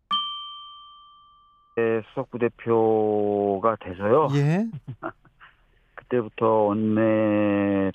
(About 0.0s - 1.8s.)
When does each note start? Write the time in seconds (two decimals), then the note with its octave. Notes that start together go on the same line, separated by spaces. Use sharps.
0.11 D6 G7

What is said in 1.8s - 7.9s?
수석 부 대표가 돼서요. 예. 그때부터 원내